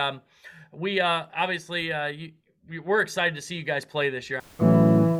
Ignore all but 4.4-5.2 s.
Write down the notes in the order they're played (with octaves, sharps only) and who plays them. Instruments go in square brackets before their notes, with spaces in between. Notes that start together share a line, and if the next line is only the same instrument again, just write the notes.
[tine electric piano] A2 F#3 A3 C#4 E4 [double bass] E3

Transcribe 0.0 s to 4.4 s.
Um, we uh, obviously uh, you, we're excited to see you guys play this year.